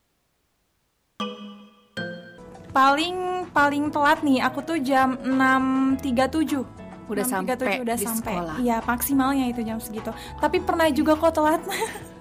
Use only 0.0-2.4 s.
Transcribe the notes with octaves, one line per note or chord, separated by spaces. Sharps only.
G#3 B4 D6 D#7 F#7
A2 F3 A#3 C5 G6